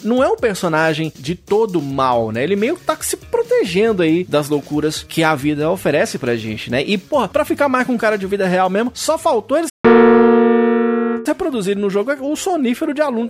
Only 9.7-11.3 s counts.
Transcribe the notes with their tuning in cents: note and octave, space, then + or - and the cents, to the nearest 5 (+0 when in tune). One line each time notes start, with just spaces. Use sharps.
A#3 +20 F#4 -25 A4 +30